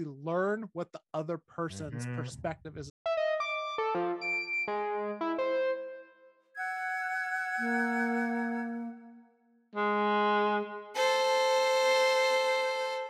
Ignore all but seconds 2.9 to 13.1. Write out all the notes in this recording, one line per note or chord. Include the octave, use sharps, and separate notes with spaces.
E5
D#5
D6
A4
F3
D7
G#3
E4
C5
F#5 E6 G#6
A#3
G#3
A4 C5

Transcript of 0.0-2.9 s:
learn what the other person's mm-hmm. perspective is?